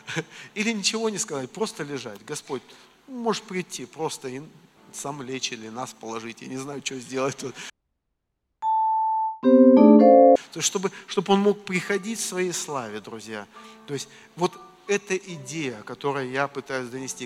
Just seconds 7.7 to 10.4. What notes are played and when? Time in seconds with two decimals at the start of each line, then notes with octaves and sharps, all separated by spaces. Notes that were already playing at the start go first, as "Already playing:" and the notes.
8.62 A5
9.43 B3 C4 G4 C5
9.77 A3 D4 D#4 G#4 D5
9.99 C#4 A4 C5 D5 F5